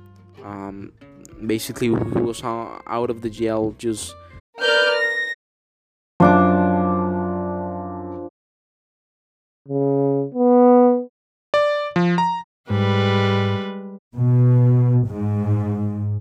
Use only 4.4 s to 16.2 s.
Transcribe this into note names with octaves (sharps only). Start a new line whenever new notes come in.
A#4 B4 D5 F6 G6
A#6
F#2 F3 D4 D6
C#3
B3
D5
F3
A#5
G#2 G3 G#3 B4
B2
G#2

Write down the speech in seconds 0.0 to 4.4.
Um, basically, he was out of the jail just